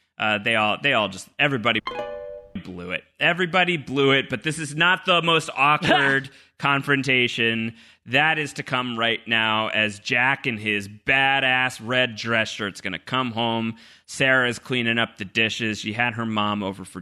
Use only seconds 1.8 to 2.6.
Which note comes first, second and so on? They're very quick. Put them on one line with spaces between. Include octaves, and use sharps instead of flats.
C6 B4 G#5 D5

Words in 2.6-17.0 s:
blew it. Everybody blew it, but this is not the most awkward confrontation. That is to come right now as Jack in his badass red dress shirt's gonna come home. Sarah's cleaning up the dishes. She had her mom over for